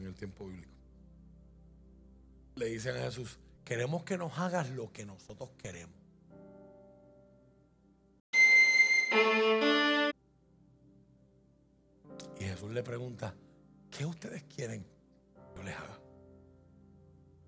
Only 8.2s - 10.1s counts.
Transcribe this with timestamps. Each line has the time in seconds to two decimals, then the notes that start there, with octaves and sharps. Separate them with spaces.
8.33 C7
9.12 A3
9.61 D4